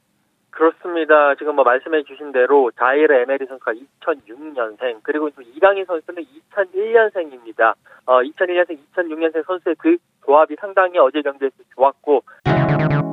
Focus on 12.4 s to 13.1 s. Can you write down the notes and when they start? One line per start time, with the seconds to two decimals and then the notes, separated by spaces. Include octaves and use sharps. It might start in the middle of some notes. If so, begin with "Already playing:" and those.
12.46 C#3 E3 G#3 C#4 F#4
12.57 C#3
12.68 D3
12.79 D#3
12.90 D3